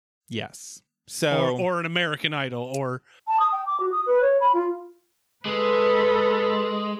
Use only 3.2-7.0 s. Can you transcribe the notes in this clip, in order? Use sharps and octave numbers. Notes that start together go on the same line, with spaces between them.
A5
D#6
G5
D6
F#4
D#6
B4
C#5
B5
F4
G#3 A4 B4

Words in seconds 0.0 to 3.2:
Yes. So or or an American Idol or